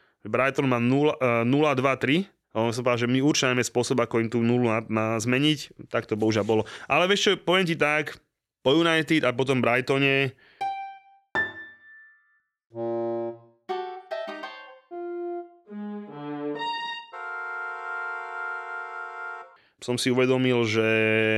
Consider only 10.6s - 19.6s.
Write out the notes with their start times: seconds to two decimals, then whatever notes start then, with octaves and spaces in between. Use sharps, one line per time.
10.61 G5
11.35 A6
12.73 A#2
13.69 F#4 G4 A4 A5
14.11 D#5 E5 G5 A5
14.27 D#4 G4 A#5 D#6
14.43 C5 C#5 G5 A5
14.91 F4
15.69 G#3
16.13 D3
16.57 A#5
17.13 F#4 A4 A#4 C5 F5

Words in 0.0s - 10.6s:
Brighton má 0, e, 0-2-3. A on som povedal, že my určite máme spôsob, ako im tú nulu na, na zmeniť. Tak to bohužiaľ bolo. Ale vieš čo, poviem ti tak, po United a potom Brightone